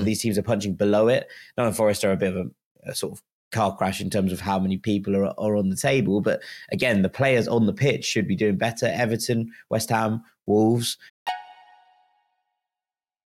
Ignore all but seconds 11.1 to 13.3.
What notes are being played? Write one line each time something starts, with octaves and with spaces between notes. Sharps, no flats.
F#5 G#5 A#5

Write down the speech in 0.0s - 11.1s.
of these teams are punching below it. Nottingham Forest are a bit of a, a, sort of car crash in terms of how many people are, are on the table. But again, the players on the pitch should be doing better. Everton, West Ham, Wolves.